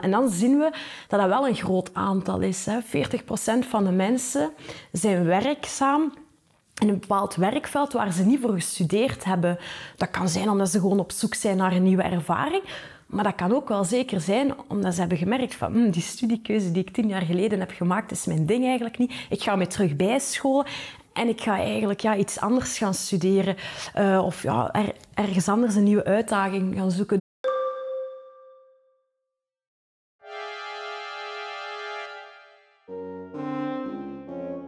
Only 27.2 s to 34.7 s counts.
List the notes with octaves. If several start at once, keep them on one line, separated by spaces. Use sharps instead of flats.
C5 D6
G#4 D5 E5 F5 G5
F#2 A#4
D3 C4
C#2
F2 C#4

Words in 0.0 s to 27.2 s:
En dan zien we dat dat wel een groot aantal is. Hè. 40% van de mensen zijn werkzaam in een bepaald werkveld waar ze niet voor gestudeerd hebben. Dat kan zijn omdat ze gewoon op zoek zijn naar een nieuwe ervaring. Maar dat kan ook wel zeker zijn omdat ze hebben gemerkt van hm, die studiekeuze die ik tien jaar geleden heb gemaakt is mijn ding eigenlijk niet. Ik ga me terug bijscholen en ik ga eigenlijk ja, iets anders gaan studeren. Uh, of ja, er, ergens anders een nieuwe uitdaging gaan zoeken.